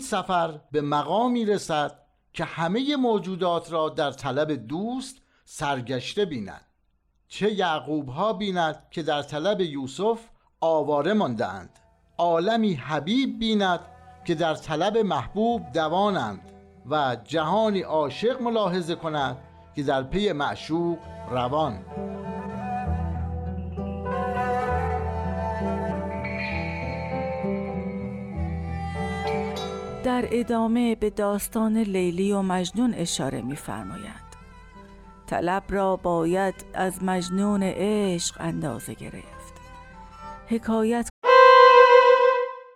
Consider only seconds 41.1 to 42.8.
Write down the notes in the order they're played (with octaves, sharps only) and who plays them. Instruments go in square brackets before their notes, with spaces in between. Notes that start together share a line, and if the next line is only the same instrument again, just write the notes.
[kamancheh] B4 C5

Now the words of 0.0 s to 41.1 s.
سفر به مقامی رسد که همه موجودات را در طلب دوست سرگشته بیند. چه یعقوب ها بیند که در طلب یوسف آواره ماندهاند. عالمی حبیب بیند که در طلب محبوب دوانند و جهانی عاشق ملاحظه کند که در پی معشوق روان در ادامه به داستان لیلی و مجنون اشاره می‌فرمایند. طلب را باید از مجنون عشق اندازه گرفت حکایت